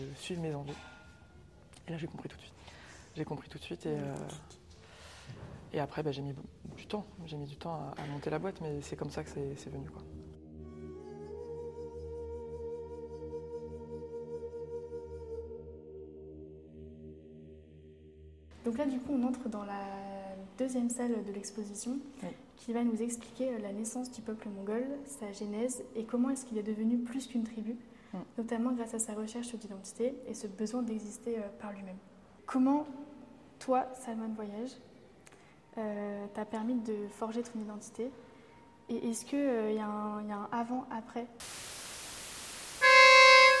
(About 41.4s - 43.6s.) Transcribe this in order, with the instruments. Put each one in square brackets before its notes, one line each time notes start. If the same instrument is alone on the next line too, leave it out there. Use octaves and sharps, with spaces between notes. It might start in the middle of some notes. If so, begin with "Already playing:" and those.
[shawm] C5 [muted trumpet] C#5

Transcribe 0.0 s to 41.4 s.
suive mes envies. Et là, j'ai compris tout de suite. J'ai compris tout de suite, et, euh, et après, bah, j'ai mis du temps. J'ai mis du temps à, à, monter la boîte, mais c'est comme ça que c'est venu. Quoi. Donc là, du coup, on entre dans la deuxième salle de l'exposition qui va nous expliquer euh, la naissance du peuple mongol, sa genèse et comment est-ce qu'il est devenu plus qu'une tribu, notamment grâce à sa recherche d'identité et ce besoin d'exister euh, par lui-même. Comment, toi, Salman Voyage, euh, t'a permis de forger ton identité Et est-ce qu'il il y, a un avant-après